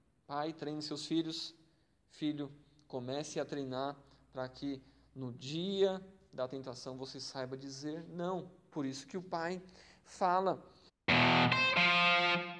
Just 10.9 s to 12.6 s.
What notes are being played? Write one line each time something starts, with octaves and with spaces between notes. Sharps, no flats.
E2 B2
C5
F3